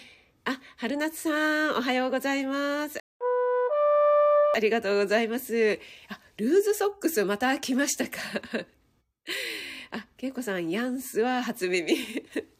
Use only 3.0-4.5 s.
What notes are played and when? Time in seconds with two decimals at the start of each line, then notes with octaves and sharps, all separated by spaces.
3.22 B4
3.70 D5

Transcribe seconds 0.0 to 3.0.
あ、春夏さん、おはようございます。